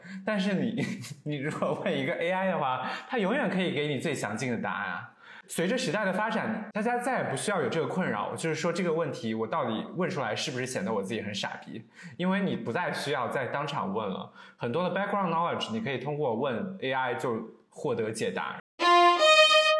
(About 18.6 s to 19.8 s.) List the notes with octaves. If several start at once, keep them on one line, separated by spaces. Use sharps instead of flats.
F4
D#5